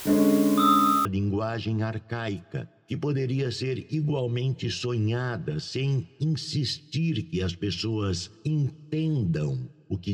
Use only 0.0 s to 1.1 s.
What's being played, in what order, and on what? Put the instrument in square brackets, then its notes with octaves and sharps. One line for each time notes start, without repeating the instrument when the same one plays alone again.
[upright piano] D3 G#3 C#4
[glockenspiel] D#6 E6